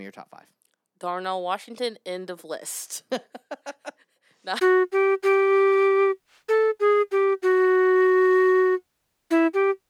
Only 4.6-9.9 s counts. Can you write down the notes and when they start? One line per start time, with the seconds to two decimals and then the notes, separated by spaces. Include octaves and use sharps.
4.61 F#4
4.92 G4
5.23 G4
6.49 A4
6.80 G#4
7.12 G4
7.43 F#4
9.31 E4
9.54 G4